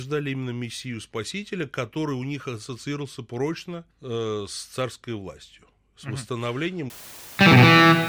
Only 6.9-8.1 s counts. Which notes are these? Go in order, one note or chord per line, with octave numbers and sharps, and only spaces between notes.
G3
E3
C3
B2
E3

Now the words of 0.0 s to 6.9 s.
ждали именно Мессию Спасителя, который у них ассоциировался прочно э, с царской властью с восстановлением